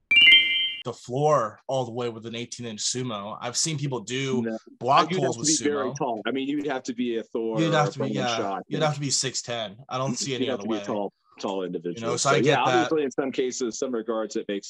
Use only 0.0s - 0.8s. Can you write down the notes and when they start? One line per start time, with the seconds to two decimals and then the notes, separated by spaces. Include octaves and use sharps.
0.11 D7
0.16 F7
0.21 F#7
0.27 C7
0.32 G7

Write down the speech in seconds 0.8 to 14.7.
the floor all the way with an 18 inch sumo. I've seen people do no. block pulls with sumo. Tall. I mean, you'd have to be a Thor. You'd have to be, yeah. Shot, you'd have to be 6'10. I don't see any other way. tall, tall individual. You know, so, so I get yeah, that. obviously in some cases, some regards, it makes